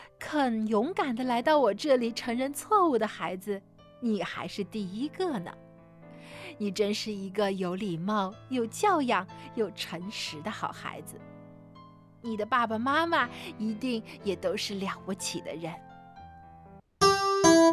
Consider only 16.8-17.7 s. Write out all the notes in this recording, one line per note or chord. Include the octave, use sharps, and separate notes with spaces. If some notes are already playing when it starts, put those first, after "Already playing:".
G4
E4